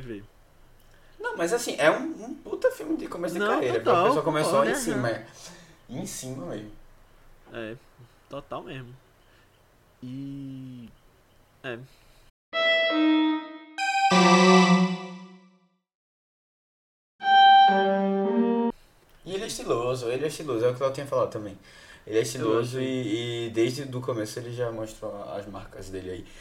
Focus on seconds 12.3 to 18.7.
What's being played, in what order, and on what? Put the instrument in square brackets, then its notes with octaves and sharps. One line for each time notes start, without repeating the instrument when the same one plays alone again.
[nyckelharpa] E5
D#4
[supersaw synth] G5 D#7
F3 F#3 B5 D6 B6 E7
[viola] G5
G3
A#3